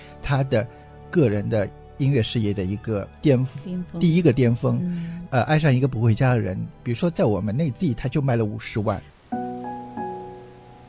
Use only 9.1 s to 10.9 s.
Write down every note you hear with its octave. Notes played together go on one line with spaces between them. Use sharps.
B2 F#3 B3 F#5
G#5
B2 F#3 B3 G#5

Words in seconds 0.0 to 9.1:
她的个人的音乐事业的一个巅峰，巅峰第一个巅峰。嗯呃，爱上一个不回家的人，比如说在我们内地，他就卖了五十万。